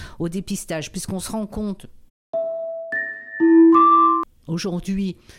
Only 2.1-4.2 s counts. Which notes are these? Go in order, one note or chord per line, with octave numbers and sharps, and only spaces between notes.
E5
A6 A#6
E4
C6 D6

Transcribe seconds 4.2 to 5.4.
aujourd'hui